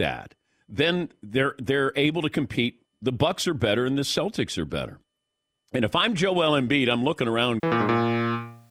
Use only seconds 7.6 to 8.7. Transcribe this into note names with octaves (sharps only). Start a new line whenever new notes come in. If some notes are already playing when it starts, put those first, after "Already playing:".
E3
A#2
G#2
A#2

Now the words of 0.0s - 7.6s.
that, then they're they're able to compete. The Bucks are better and the Celtics are better. And if I'm Joel Embiid, I'm looking around